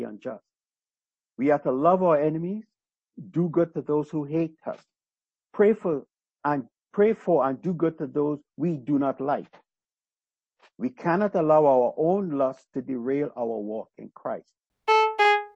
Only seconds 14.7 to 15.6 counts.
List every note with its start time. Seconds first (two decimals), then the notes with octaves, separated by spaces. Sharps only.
14.88 A4
15.19 G#4